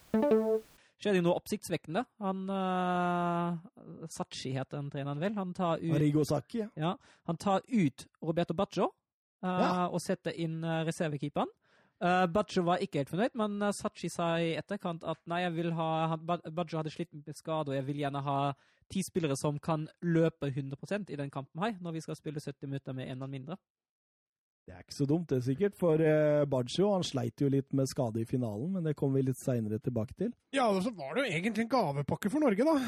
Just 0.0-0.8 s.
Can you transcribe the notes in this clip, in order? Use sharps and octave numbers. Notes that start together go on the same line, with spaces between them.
A3
D4
A3